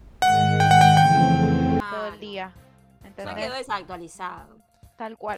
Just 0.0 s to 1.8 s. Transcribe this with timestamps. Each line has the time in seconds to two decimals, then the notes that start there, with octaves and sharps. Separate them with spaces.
0.22 G#2 D#3 G#3 F#5
0.60 G5
0.71 F#5
0.81 G5
0.97 F2 C#3 E3 A3 C4 G5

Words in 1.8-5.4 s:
Claro. del día. Ya ¿Entendés? quedó desactualizado. Tal cual.